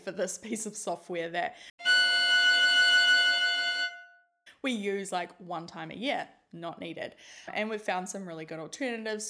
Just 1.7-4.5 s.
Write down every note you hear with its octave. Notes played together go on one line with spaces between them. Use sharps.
F5 F#6